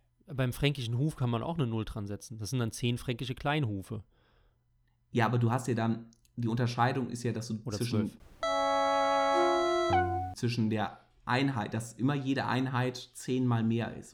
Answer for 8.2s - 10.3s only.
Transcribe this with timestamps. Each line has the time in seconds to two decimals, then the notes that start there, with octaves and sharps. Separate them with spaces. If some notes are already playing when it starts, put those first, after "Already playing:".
8.43 C#4 E5
9.34 F4
9.90 F#2 F#5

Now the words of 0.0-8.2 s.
beim fränkischen Huf kann man auch eine Null dran setzen. Das sind dann 10 fränkische Kleinhufe. Ja, aber du hast ja dann, die Unterscheidung ist ja, dass du Oder zwischen, zwölf.